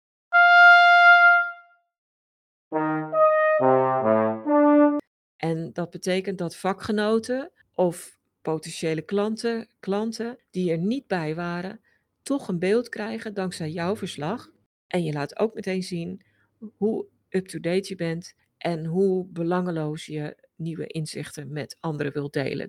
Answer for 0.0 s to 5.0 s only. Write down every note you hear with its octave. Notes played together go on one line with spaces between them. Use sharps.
F5
D#3
D#5
C3
A2
D4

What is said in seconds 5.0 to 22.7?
En dat betekent dat vakgenoten of potentiële klanten, klanten die er niet bij waren, toch een beeld krijgen dankzij jouw verslag. En je laat ook meteen zien hoe up-to-date je bent en hoe belangeloos je nieuwe inzichten met anderen wilt delen.